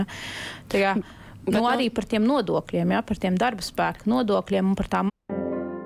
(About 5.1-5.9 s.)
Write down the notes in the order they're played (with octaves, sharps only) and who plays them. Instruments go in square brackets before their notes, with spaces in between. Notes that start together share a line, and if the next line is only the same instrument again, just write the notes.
[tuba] F2 [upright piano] G3
[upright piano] F4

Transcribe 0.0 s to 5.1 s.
Ja? Tajā, Bet, nu, arī par tiem nodokļiem, ja, par tiem darba spēku nodokļiem un par tām